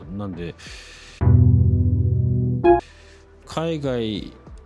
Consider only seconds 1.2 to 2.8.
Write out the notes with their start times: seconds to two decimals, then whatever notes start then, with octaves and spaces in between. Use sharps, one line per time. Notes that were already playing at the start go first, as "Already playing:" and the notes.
1.21 E2 G2 B2
2.63 A#1 F4 G#5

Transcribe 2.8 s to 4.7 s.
海外